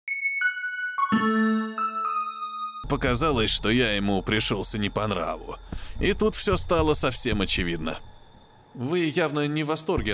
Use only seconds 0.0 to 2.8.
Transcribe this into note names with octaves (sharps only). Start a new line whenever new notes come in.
C#7
F#6
C#6
A3
E6
D#6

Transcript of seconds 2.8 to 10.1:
показалось, что я ему пришелся не по нраву. И тут все стало совсем очевидно. Вы явно не в восторге